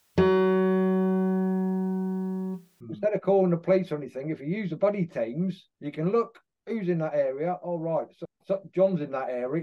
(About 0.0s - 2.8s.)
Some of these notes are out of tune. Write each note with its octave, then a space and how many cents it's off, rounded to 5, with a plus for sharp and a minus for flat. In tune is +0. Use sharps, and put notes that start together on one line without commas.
F#3 +25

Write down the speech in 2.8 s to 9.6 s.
Mm. Instead of calling the police or anything, if you use the buddy teams, you can look who's in that area. All right, so, so John's in that area.